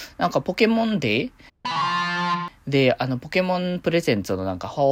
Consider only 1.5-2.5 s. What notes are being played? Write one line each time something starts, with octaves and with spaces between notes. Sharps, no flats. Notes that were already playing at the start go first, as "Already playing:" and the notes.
B3
E3
C#3
F3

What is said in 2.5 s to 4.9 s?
で、あの、ポケモンプレゼンツのなんか